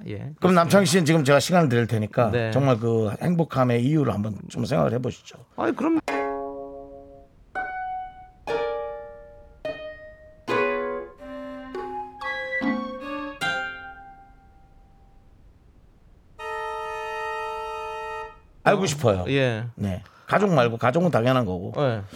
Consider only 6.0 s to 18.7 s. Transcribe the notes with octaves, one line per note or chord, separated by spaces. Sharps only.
C#3
F#5
A#4 D5 G#5
D#5
B3 F4 G#4 B4 C#5
C4 D5
F#4 G#5
C5 G#5 C#6 G#6 B6
A3 B3 C#4 C#6
D4 C#5 D#6
F5 G5
A4 D#5 A#5 D#6